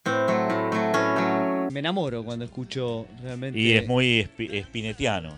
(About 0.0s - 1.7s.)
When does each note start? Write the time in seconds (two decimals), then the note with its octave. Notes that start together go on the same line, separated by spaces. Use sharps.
0.06 A2 C4
0.28 F#3 A3
0.50 A2
0.72 F#3 A3
0.94 A2 C#4
1.16 F#3 A3